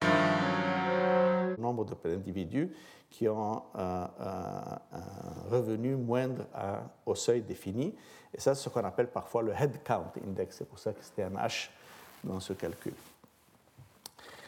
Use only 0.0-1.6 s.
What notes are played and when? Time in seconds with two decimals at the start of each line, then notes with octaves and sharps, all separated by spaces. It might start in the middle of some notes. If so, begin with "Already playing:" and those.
0.01 G2 D#3 F3 E5
0.37 F#3 C#4
0.84 C5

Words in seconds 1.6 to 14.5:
nombre d'individus qui ont un, revenu moindre au seuil défini. Et ça, c'est ce qu'on appelle parfois le head count index. C'est pour ça que c'était un H dans ce calcul.